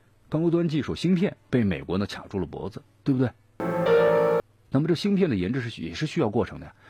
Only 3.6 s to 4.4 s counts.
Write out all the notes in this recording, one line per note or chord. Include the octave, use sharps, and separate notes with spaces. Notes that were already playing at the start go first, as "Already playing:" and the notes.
Already playing: A1 A2 F3 A3 E4 A4
A#4 D5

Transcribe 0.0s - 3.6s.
高端技术芯片被美国呢卡住了脖子，对不对？